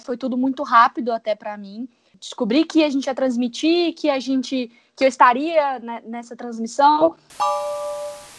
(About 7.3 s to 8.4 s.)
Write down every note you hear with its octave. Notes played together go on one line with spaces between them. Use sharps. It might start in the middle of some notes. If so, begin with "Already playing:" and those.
D5 G#5 B5 D6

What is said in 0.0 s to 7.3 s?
Foi tudo muito rápido até para mim. Descobri que a gente ia transmitir, que a gente, que eu estaria né, nessa transmissão,